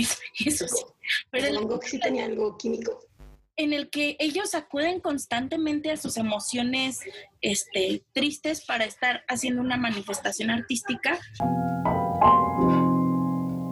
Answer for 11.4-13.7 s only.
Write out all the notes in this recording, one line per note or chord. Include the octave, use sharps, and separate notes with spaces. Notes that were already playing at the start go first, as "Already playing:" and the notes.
Already playing: C3 F3 B3 F5 G#5
G5 B5
G#5 C6
C3 F3 C4 D#4